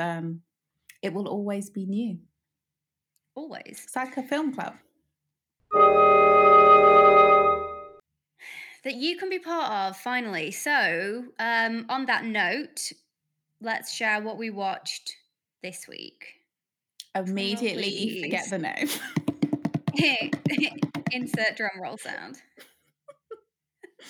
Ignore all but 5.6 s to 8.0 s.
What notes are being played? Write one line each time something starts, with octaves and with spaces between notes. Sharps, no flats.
D#2 G3 G#4 D#6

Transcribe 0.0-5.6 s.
then it will always be new. Always. It's like a film club.